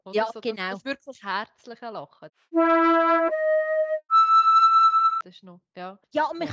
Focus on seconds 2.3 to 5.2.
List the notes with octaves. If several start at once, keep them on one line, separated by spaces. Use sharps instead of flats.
E4
D#5
E6